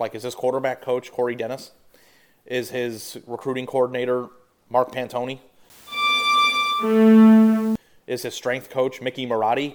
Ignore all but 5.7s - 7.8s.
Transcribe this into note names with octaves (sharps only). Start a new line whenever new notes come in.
D6
A3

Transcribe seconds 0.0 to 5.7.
Like, is this quarterback coach Corey Dennis? Is his recruiting coordinator Mark Pantoni?